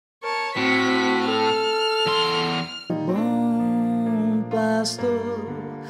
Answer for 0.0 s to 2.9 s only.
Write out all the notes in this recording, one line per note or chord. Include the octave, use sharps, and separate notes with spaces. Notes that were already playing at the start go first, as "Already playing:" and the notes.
A#4 C#5 A5
A2 C4 F#4 B6
A4 F6
E2 C6